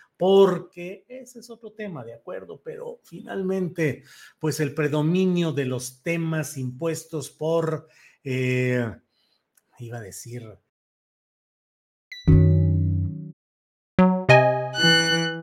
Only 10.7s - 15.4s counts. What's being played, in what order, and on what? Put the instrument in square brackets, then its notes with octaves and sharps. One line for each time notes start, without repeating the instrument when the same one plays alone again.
[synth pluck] B6
[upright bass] F#2 D4 [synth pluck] D#3 F#3 C#4
[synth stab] F#3
C3 D#5 G#5
[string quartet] E3 F#6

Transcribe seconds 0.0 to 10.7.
porque ese es otro tema, de acuerdo, pero finalmente, pues el predominio de los temas impuestos por, eh, iba a decir,